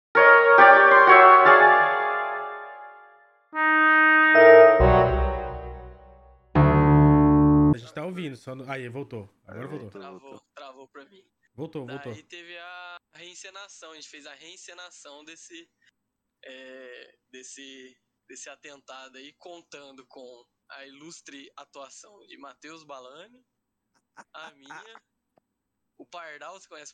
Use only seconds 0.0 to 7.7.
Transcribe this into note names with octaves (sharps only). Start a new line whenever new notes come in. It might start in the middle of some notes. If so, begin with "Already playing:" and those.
A#4 C#5 D#5
G4 C#5 D5 G5
C6
F#4 C#5 E5
G#4 D5 F5 A5
D#4
A2 A#4 E5
B1 F#3 G3 F#4
D2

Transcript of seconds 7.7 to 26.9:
a gente tá ouvindo. Só no- Aí, voltou. Agora Aí voltou. voltou. Travou, travou pra mim. Voltou, voltou. Daí teve a reencenação, a gente fez a reencenação desse, é, desse, desse atentado aí, contando com a ilustre atuação de Matheus Balani, a minha, o Pardal, você conhece